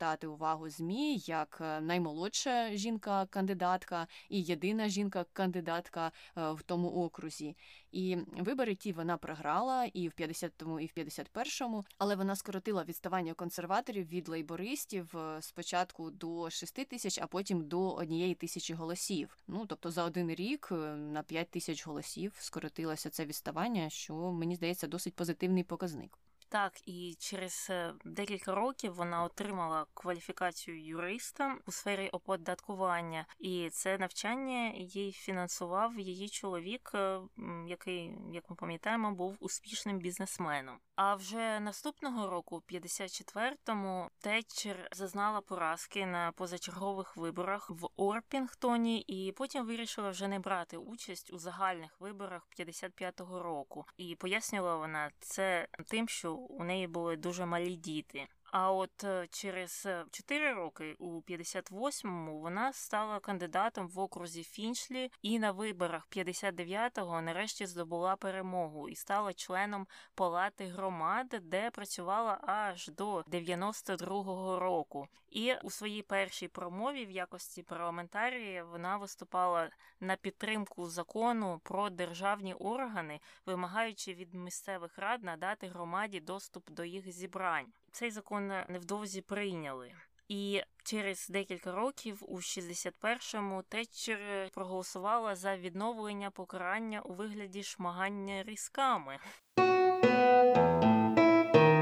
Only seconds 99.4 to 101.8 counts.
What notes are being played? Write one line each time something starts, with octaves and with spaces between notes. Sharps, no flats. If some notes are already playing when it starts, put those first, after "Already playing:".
F#4
B3
E2
A2
E4
D#3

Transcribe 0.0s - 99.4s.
звертати увагу ЗМІ як е, наймолодша жінка-кандидатка і єдина жінка-кандидатка е, в тому окрузі. І вибори ті вона програла і в 50-му, і в 51-му, але вона скоротила відставання консерваторів від лейбористів е, спочатку до 6 тисяч, а потім до однієї тисячі голосів. Ну тобто за один рік на 5 тисяч голосів скоротилося це відставання, що мені здається досить позитивний показник. Так, і через е, декілька років вона отримала кваліфікацію юриста у сфері оподаткування, і це навчання їй фінансував її чоловік, е, який, як ми пам'ятаємо, був успішним бізнесменом. А вже наступного року, 54-му, Тетчер зазнала поразки на позачергових виборах в Орпінгтоні, і потім вирішила вже не брати участь у загальних виборах 55-го року. І пояснювала вона це тим, що у неї були дуже малі діти. А от е, через 4 е, роки, у 58-му, вона стала кандидатом в окрузі Фінчлі і на виборах 59-го нарешті здобула перемогу і стала членом палати громад, де працювала аж до 92-го року. І у своїй першій промові в якості парламентарії вона виступала на підтримку закону про державні органи, вимагаючи від місцевих рад надати громаді доступ до їх зібрань цей закон невдовзі прийняли. І через декілька років, у 61-му, Тетчер проголосувала за відновлення покарання у вигляді шмагання різками.